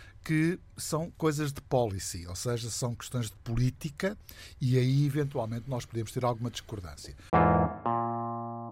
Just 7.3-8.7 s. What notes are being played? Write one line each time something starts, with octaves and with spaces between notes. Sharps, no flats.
E2 G#2 E3 A#3 F4 A4
A#2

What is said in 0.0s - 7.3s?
que são coisas de policy, ou seja, são questões de política e aí eventualmente nós podemos ter alguma discordância.